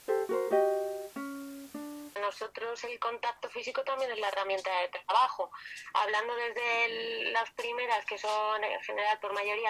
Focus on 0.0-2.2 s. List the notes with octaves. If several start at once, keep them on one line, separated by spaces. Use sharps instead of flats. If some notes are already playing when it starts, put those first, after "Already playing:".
G4 A4 C5
F#4 A#4 C5
F#4 G4 D#5
C#4
D4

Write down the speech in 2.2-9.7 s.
nosotros el contacto físico también es la herramienta de trabajo. Hablando desde las primeras, que son en general por mayoría